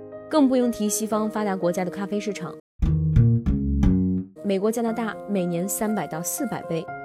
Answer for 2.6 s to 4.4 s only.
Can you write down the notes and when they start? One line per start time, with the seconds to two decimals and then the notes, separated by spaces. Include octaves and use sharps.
2.82 E2 D#3
3.16 A#2
3.46 C#2 F#3
3.83 F#2 F#3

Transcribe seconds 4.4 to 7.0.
美国、加拿大每年三百到四百杯，